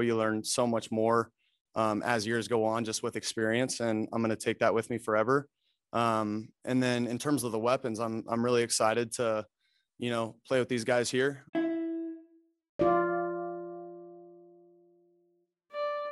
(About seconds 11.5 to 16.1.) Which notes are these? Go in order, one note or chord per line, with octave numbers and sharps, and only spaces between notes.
E4
F4 D5
D5